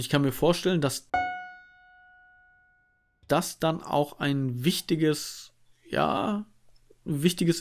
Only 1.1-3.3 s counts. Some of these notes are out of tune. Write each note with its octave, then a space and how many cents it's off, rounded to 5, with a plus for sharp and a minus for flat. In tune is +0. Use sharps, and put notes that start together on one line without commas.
F#5 -25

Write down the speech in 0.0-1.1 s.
ich kann mir vorstellen, dass